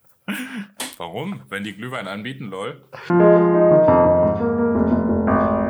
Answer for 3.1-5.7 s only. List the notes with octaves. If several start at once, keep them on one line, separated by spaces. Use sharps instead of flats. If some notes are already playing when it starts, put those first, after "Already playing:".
Already playing: F3
G#3
G#3
D#4
D#3
F2
F2
G#2
A#3
A#3
F1
F1
F1
G#1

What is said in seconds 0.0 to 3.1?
Warum? Wenn die Glühwein anbieten, lol.